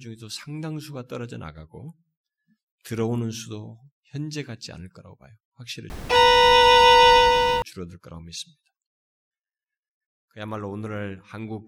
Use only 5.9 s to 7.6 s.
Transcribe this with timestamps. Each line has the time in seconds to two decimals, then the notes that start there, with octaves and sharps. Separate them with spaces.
6.10 B4 A#5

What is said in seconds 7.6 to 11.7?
줄어들 거라고 믿습니다. 그야말로 오늘날 한국